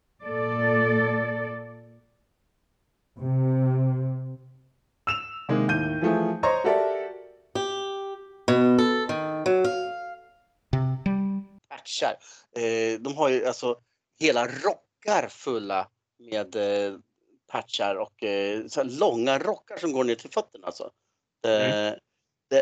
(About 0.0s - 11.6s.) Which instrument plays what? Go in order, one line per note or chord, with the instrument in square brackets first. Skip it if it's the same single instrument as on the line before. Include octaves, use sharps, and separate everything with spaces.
[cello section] A#2 A4 D5
[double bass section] C3
[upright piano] E6 E7 F7
C3 D#3 G#3 A#3
D#2 A2 G6 D#7
E3 F3 A3 G#4
C5 C#5 D#5 A#5 C6 C#6
F#4 G4 A4 A#4 D5 E5
[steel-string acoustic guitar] G4
B2
A4
D#3
F#3
F5
[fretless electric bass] C3
G3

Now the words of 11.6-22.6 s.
patchar. Eh, de har ju alltså hela rockar fulla med eh, patchar och eh, så långa rockar som går ner till fötterna. Alltså. Eh, Det